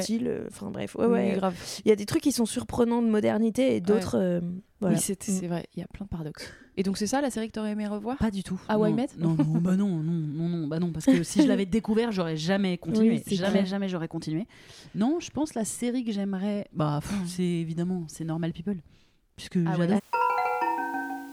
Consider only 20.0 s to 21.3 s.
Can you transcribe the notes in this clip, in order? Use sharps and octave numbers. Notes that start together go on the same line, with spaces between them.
B4 A#5
B5
B4 G#5
F#5
B4 G#5
E4 A#5
C#4
C#4
C#4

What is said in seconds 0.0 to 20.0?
style. euh, Enfin bref, ouais, ouais. grave. Il y a des trucs qui sont surprenants de modernité et d'autres. euh, voilà. Oui, c'est c'est vrai, il y a plein de paradoxes. Et donc c'est ça la série que t'aurais aimé revoir? Pas du tout. Ah, non. Met Non, non, bah non, non, non, non, bah non, parce que si je l'avais découvert, j'aurais jamais continué. Oui, jamais, clair. jamais j'aurais continué. Non, je pense la série que j'aimerais, bah, c'est évidemment, c'est Normal People, puisque Ah j'adore.